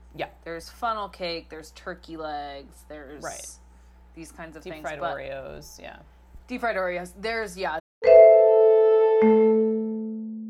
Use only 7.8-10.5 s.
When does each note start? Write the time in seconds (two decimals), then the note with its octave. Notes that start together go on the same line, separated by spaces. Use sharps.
8.04 A4 B4 C5 E5
9.22 A3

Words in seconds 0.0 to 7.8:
Yeah, There's funnel cake. There's turkey legs. There's Right. these kinds of deep things. fried but Oreos, yeah. deep fried Oreos. There's yeah.